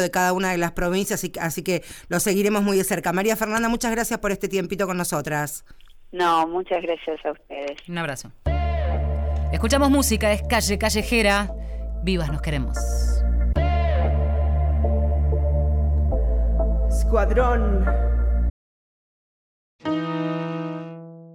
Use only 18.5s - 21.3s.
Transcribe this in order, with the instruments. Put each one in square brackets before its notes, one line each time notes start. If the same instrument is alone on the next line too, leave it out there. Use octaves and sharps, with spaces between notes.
[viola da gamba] E3 [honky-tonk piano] D#4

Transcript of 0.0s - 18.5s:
de cada una de las provincias, así que lo seguiremos muy de cerca. María Fernanda, muchas gracias por este tiempito con nosotras. No, muchas gracias a ustedes. Un abrazo. Escuchamos música, es calle callejera. Vivas nos queremos. Escuadrón.